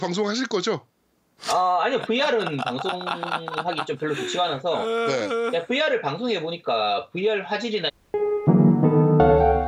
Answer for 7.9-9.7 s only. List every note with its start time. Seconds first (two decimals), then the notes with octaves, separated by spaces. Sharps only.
8.14 G#4
8.47 D3 E3 F#3 A#3
8.83 D#3 B3 A4
9.20 C#2 A4 C#5 F5 F#5
9.40 G5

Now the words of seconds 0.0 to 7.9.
방송하실 거죠? 아 아니요 VR은 방송하기 좀 별로 좋지가 않아서 네. VR을 방송해 보니까 VR 화질이나